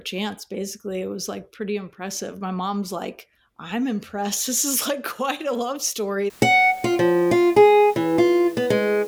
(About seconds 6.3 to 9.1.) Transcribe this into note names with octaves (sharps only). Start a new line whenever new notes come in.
F#5
F4
F3
F4
G#4
E3
F4
B3
G#3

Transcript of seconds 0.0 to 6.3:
chance. Basically, it was like pretty impressive. My mom's like, I'm impressed. This is like quite a love story